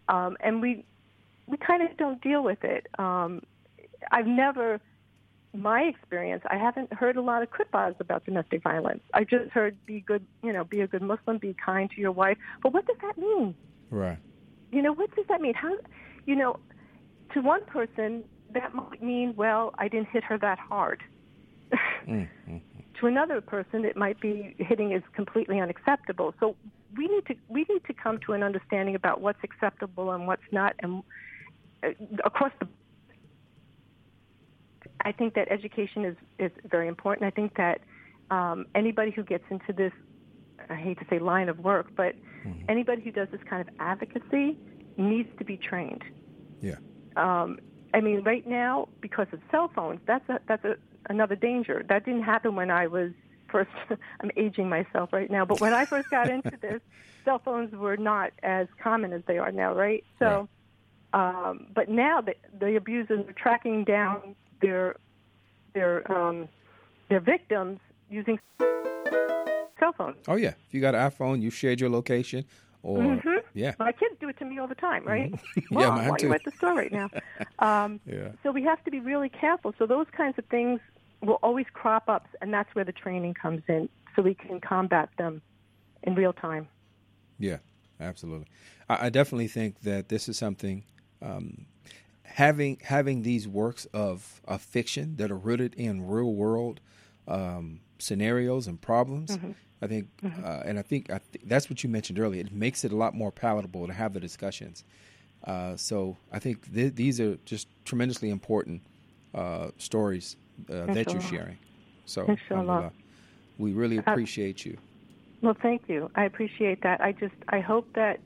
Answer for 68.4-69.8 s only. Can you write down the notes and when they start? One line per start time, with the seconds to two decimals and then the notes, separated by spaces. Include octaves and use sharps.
68.60 E4 A4 B4
68.85 C5
69.06 D5
69.11 E4 G#4 B4 D#5
69.29 E5
69.46 D#5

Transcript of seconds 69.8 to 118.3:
cell phones. Oh yeah, if you got an iPhone, you shared your location, or mm-hmm. yeah, my kids do it to me all the time, right? Mm-hmm. yeah, mine too. you at the store right now. Um, yeah. So we have to be really careful. So those kinds of things will always crop up, and that's where the training comes in, so we can combat them in real time. Yeah, absolutely. I, I definitely think that this is something. Um, having having these works of, of fiction that are rooted in real world um, scenarios and problems. Mm-hmm. I think, mm-hmm. uh, and I think I th- that's what you mentioned earlier. It makes it a lot more palatable to have the discussions. Uh, so I think th- these are just tremendously important uh, stories uh, that you're sharing. So we really uh, appreciate you. Well, thank you. I appreciate that. I just I hope that